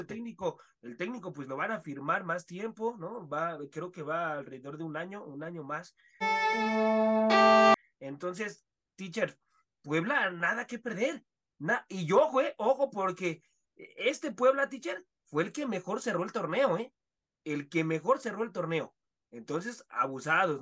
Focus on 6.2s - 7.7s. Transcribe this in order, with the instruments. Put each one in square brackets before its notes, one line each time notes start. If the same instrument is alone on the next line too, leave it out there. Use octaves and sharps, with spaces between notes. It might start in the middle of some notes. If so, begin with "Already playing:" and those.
Already playing: [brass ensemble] G3 [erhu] A4
[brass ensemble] A3
[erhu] G4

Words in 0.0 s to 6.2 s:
el técnico, el técnico pues lo van a firmar más tiempo, ¿no? Va, creo que va alrededor de un año, un año más.